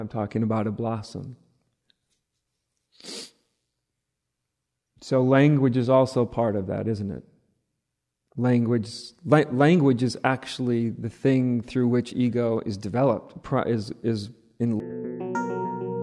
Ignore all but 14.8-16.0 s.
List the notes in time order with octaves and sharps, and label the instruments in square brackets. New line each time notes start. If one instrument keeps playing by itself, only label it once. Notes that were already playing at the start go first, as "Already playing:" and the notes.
Already playing: [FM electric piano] B2 F3 A4
B2
B2
F#3
B2 A#4
F#3
B2
F#3